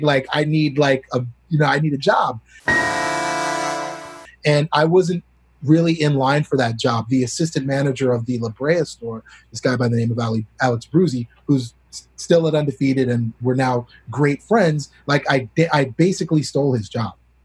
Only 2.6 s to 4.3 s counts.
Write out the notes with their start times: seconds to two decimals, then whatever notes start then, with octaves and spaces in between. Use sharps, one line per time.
2.68 D3 F3 E4 A#6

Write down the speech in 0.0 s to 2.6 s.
Like, I need like a, you know, I need a job.